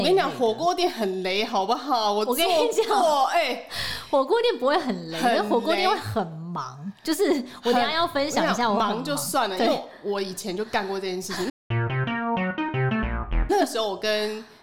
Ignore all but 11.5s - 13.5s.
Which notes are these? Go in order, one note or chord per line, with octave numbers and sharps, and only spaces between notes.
A#2
C3
A#3
F#3
D#4
C3
A3
A#1
E1